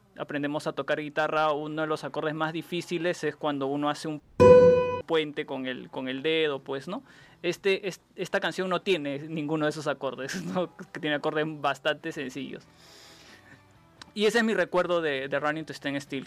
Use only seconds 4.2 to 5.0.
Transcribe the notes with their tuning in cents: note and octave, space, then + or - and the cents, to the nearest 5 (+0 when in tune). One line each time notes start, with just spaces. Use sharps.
B4 +15